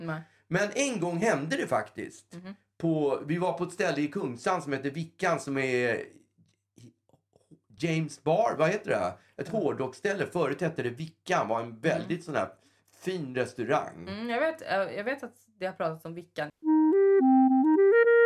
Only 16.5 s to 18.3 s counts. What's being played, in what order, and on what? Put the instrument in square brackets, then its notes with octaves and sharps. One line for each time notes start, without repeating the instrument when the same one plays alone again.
[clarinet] D#4
G4
C4
C4
D#4
G4
A#4
A#4